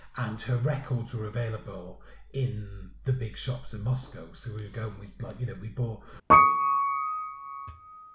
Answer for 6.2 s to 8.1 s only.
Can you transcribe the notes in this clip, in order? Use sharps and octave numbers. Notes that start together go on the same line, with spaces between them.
C#6 D#6 C#7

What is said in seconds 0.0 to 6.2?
and her records were available in the big shops in Moscow. So we would go and we like you know we bought